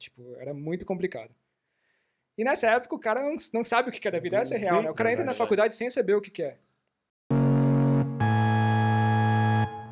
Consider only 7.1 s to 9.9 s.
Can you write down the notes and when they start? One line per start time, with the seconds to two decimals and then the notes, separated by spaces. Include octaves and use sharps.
7.31 C#3 A#3
8.20 A2 G#5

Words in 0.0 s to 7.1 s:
Tipo, era muito complicado. E nessa época o cara não, não sabe o que é da vida, essa é real, né? O cara entra na faculdade sem saber o que que é.